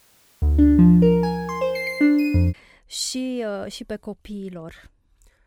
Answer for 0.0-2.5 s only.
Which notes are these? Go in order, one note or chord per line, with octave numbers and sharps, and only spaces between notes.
D2
D4
F3
A#4
G#5
C6
C5
C7
C7
D4
D#7
F2